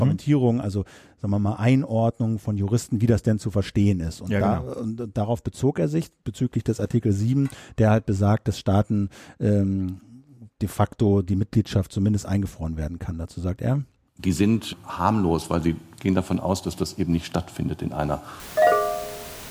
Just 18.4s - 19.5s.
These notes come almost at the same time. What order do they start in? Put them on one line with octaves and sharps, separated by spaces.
D#5 F5 C5 G#4